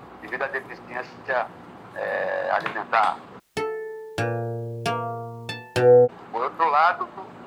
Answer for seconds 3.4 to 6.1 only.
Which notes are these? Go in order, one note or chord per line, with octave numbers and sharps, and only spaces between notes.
A4
A#2
A#3
A5
B2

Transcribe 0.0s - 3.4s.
devido à deficiência é, alimentar.